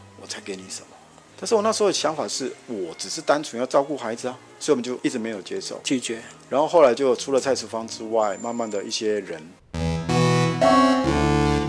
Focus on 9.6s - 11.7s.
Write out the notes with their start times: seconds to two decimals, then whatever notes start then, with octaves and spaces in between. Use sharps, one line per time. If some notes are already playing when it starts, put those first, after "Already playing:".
9.74 E2
10.09 B2 E3 F#4
10.61 C4 C#4 E5 F#5 C#6
11.04 D2 D3 E4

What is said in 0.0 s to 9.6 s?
我才给你什么。但是我那时候的想法是我只是单纯要照顾孩子啊，所以我们就一直没有接受。拒绝，然后后来就除了蔡淑芳之外，慢慢的一些人